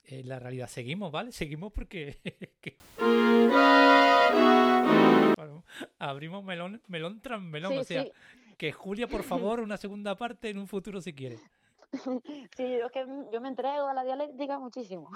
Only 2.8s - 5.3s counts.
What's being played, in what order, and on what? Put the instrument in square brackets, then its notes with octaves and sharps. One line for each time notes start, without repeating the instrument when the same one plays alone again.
[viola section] A#3 F4 G#4 A#4
C#4 B4 D#5 F5
B3 D#4 F#4 G#4 E5
E3 G3 A3 C4 D#4 F#4